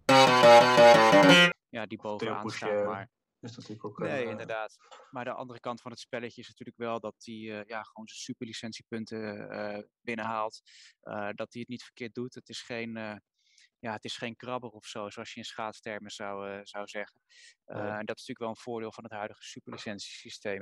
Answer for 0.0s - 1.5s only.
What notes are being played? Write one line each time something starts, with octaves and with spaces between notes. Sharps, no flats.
C3
B2
A#2
B2
A#2
A2
G2
F#2
F3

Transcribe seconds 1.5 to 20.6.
ja, die bovenaan staat. Maar is natuurlijk ook, nee, uh, inderdaad. Maar de andere kant van het spelletje is natuurlijk wel dat hij uh, ja, gewoon zijn superlicentiepunten uh, binnenhaalt. dat hij het niet verkeerd doet. Het is geen, ja, het is geen krabber of zo, zoals je in schaatstermen zou, zou zeggen. en dat is natuurlijk wel een voordeel van het huidige superlicentiesysteem.